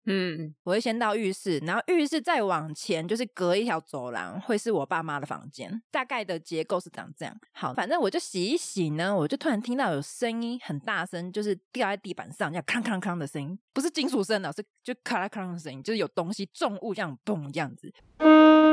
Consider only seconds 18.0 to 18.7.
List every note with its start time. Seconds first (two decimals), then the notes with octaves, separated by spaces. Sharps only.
18.21 D#4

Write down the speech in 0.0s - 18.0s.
嗯，我会先到浴室，然后浴室再往前就是隔一条走廊，会是我爸妈的房间。大概的结构是长这样。好，反正我就洗一洗呢，我就突然听到有声音很大声，就是掉在地板上，这样哐哐哐的声音，不是金属声的，是就咔啦咔啦的声音，就是有东西重物这样嘣这样子。